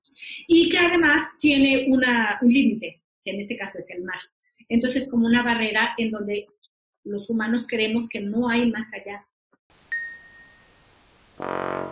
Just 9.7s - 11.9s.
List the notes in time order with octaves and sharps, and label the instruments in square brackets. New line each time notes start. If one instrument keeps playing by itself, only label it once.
[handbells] A#6
[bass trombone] F#1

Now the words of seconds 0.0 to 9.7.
Y que además tiene una, un límite, que en este caso es el mar. Entonces, como una barrera en donde los humanos creemos que no hay más allá.